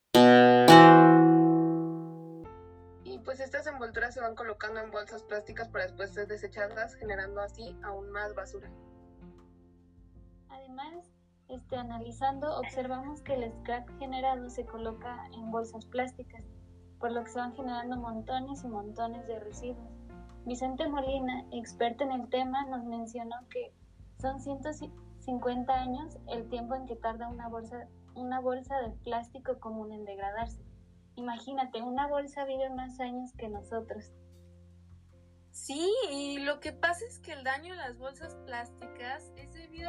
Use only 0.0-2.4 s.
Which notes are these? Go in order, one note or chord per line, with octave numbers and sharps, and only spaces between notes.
B2
E3 F#4 C5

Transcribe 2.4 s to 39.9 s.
Y pues estas envolturas se van colocando en bolsas plásticas para después ser desechadas, generando así aún más basura. Además, este, analizando, observamos que el scrap generado se coloca en bolsas plásticas, por lo que se van generando montones y montones de residuos. Vicente Molina, experto en el tema, nos mencionó que son 50 años el tiempo en que tarda una bolsa, una bolsa de plástico común en degradarse. Imagínate, una bolsa vive más años que nosotros. Sí, y lo que pasa es que el daño a las bolsas plásticas es debido